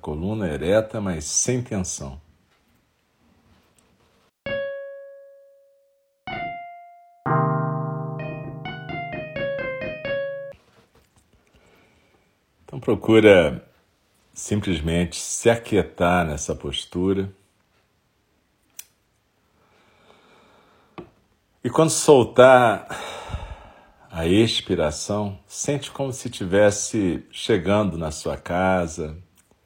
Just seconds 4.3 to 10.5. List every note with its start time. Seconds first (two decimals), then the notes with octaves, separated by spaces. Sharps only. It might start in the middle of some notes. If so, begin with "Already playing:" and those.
4.46 C#5
6.27 F#5
6.33 F5
7.26 C3 D#3 A#3
8.19 D#5
8.65 F#5
8.89 F5
9.13 D#5
9.36 C#5
9.59 C5
9.81 D#5
10.05 C#5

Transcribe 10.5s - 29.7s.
Então procura simplesmente se aquietar nessa postura. E quando soltar a expiração, sente como se estivesse chegando na sua casa,